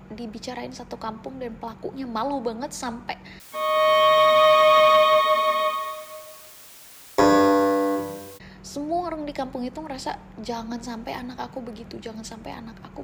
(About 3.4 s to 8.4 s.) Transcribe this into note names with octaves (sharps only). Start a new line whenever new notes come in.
D#5 C#6
G2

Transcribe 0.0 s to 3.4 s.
dibicarain satu kampung dan pelakunya malu banget sampai